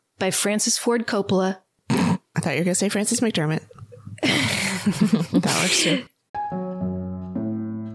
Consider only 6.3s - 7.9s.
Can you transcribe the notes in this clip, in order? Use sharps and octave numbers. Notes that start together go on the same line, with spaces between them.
G#5
F#3
F#2
A2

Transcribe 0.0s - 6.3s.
by Francis Ford Coppola I thought you were gonna say Frances McDormand. that works too.